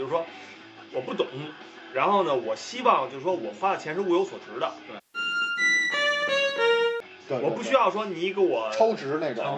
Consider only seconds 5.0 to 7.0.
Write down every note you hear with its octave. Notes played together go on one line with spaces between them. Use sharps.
F6
B6
D5
C#5
A#4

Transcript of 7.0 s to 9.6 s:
对，我不需要说你给我超值那呃种。